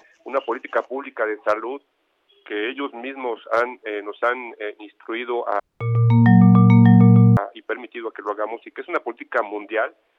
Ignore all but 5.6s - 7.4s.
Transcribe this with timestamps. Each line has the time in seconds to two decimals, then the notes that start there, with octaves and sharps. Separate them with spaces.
5.81 A#2
5.96 A#2
6.10 A#3
6.26 F#3
6.41 A#2
6.55 A#2
6.70 A#3
6.86 F#3
7.00 A#2
7.16 A#2